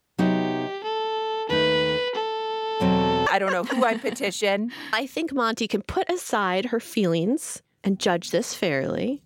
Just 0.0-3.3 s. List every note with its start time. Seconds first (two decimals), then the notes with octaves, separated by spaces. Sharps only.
0.18 C3 F#3 B3 D#4 G4
0.84 A4
1.49 D#2 D#3 A3 D#4 B4
2.15 A4
2.80 E2 B2 F#3 C4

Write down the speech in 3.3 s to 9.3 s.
I don't know who I petition. I think Monty can put aside her feelings and judge this fairly.